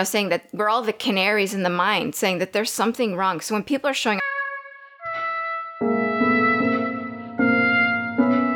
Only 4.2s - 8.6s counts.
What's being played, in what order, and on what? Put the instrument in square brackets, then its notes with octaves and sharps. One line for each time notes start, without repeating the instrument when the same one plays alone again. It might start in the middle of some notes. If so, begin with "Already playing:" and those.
Already playing: [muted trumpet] C#5
E5
[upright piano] G#3 A#3 [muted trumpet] E5
[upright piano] A3 B3
A#3 C4
[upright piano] A#3 C4 [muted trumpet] F5
[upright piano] B3 C#4 [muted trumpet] E5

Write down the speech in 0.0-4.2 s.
saying that we're all the canaries in the mind, saying that there's something wrong. So when people are showing